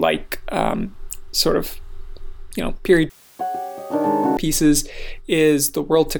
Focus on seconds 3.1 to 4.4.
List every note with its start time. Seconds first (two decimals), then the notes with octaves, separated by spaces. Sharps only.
3.39 C#5 F#5
3.54 G4
3.77 D#5
3.90 D#3 D4 A#4 C#5
4.04 D#3 G#3 A4
4.23 C#3 F#4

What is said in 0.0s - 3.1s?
like um, sort of you know period